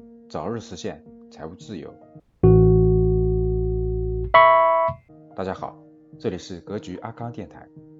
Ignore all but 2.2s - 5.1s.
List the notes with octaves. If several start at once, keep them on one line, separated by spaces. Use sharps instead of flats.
A1 F#4
E5 B5 C#6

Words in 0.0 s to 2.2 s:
早日实现财务自由。